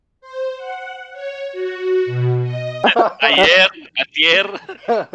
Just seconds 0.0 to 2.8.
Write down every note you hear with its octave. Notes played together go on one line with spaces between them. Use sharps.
C5
F#5
C#5
F#4
B2
D#5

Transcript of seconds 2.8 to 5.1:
Ayer, ayer.